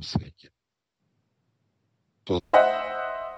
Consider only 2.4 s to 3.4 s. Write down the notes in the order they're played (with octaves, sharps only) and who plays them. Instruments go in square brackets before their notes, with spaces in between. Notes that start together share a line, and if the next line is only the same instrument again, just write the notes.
[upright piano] C5 D#5 E5 F#5